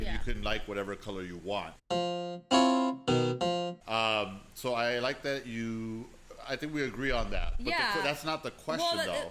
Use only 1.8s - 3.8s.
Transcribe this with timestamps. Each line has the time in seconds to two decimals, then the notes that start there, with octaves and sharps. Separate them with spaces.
1.91 F3
2.51 C4 E4 F4 C#5 A5
3.08 B2 D#3
3.41 F3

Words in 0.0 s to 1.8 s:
Yeah. You can like whatever color you want.